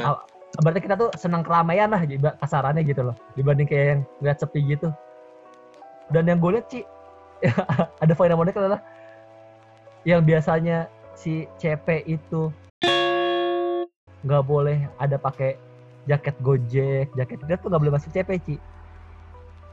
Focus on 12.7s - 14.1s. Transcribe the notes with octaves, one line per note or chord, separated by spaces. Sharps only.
F4 C#5